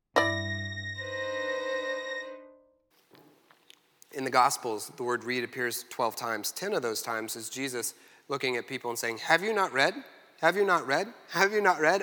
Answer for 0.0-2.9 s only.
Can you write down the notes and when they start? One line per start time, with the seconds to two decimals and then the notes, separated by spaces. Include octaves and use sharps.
0.16 G2 E4 D5 A#6
1.01 D4 D#4 B4 C5